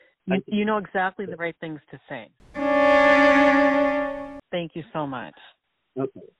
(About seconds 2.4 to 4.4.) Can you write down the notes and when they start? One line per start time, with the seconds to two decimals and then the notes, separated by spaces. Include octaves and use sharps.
2.59 C#4 D4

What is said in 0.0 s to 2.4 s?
Thank you, you know exactly the right things to say.